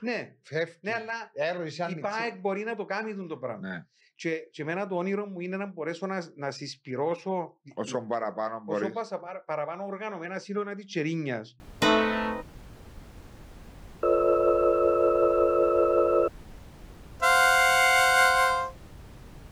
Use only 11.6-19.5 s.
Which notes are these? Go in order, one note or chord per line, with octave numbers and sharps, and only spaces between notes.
A3 C4 D#4 B4
F4 A4 B4 C#5 D#5 E6
C5 F5 F#5